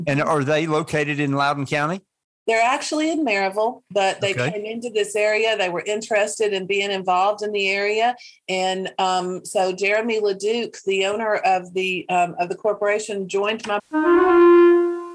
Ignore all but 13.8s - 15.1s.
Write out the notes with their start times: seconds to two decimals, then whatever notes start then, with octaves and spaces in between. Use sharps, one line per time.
13.93 D#4
14.05 F4
14.16 F#4
14.28 F4